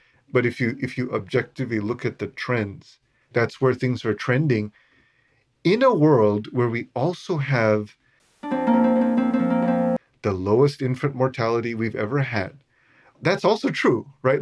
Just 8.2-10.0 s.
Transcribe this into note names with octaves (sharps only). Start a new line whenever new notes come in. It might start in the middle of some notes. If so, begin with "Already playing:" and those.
D4
F2 C4
A#3
F2
C4
F2
C4
F2 C4
C4
F3
A#3
F2
C4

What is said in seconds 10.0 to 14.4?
the lowest infant mortality we've ever had. That's also true, right?